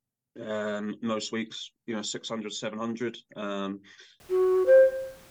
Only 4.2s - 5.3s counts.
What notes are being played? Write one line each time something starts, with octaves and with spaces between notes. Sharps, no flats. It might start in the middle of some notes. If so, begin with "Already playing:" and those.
F#4
C5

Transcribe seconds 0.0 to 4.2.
um, most weeks you know 600 700 um,